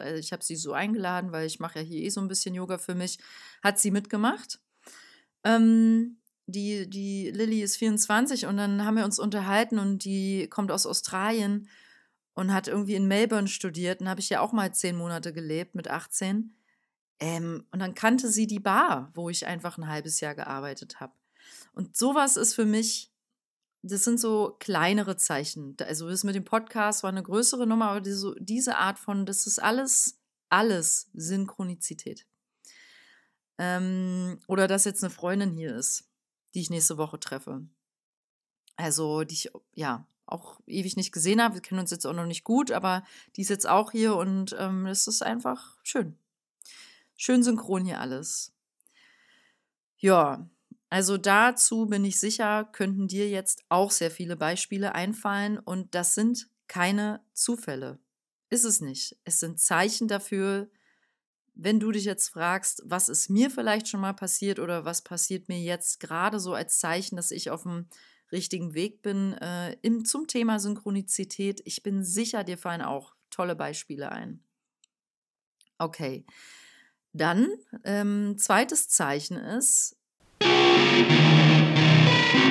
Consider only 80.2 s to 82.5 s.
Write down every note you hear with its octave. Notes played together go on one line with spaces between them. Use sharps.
F4 G#4
B3 F4
D2 D#3
B2 D#3
A#4 B4
C4 F#4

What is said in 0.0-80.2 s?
Also ich habe sie so eingeladen, weil ich mache ja hier eh so ein bisschen Yoga für mich. Hat sie mitgemacht. Ähm, die, die Lilly ist 24 und dann haben wir uns unterhalten und die kommt aus Australien und hat irgendwie in Melbourne studiert. Und habe ich ja auch mal zehn Monate gelebt mit 18. Ähm, und dann kannte sie die Bar, wo ich einfach ein halbes Jahr gearbeitet habe. Und sowas ist für mich das sind so kleinere Zeichen. Also das mit dem Podcast war eine größere Nummer, aber diese, diese Art von, das ist alles, alles Synchronizität. Ähm, oder dass jetzt eine Freundin hier ist, die ich nächste Woche treffe. Also, die ich, ja, auch ewig nicht gesehen habe. Wir kennen uns jetzt auch noch nicht gut, aber die ist jetzt auch hier und ähm, es ist einfach schön. Schön synchron hier alles. Ja, also dazu bin ich sicher, könnten dir jetzt auch sehr viele Beispiele einfallen und das sind keine Zufälle. Ist es nicht. Es sind Zeichen dafür, wenn du dich jetzt fragst, was ist mir vielleicht schon mal passiert oder was passiert mir jetzt gerade so als Zeichen, dass ich auf dem richtigen Weg bin äh, im, zum Thema Synchronizität. Ich bin sicher, dir fallen auch tolle Beispiele ein. Okay. Dann, ähm, zweites Zeichen ist,